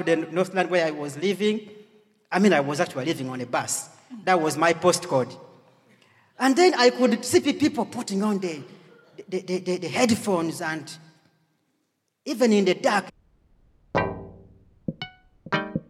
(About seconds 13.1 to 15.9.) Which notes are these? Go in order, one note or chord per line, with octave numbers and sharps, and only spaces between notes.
A1 F#2 A2 D#4 G4
F#5
G3 A3 D#4 D5 D#5 G5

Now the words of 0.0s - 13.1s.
the Northland where I was living. I mean, I was actually living on a bus. That was my postcode. And then I could see people putting on the, the, the, the, the headphones and even in the dark,